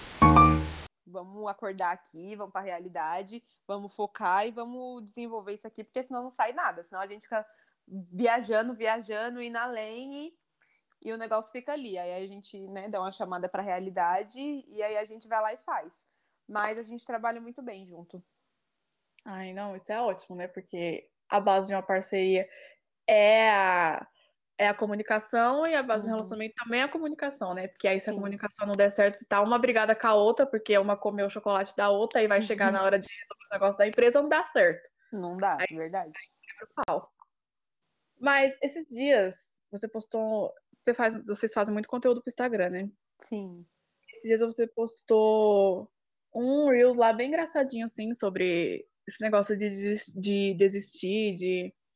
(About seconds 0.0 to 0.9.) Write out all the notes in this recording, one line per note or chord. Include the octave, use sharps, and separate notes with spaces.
D#2 C#6
D6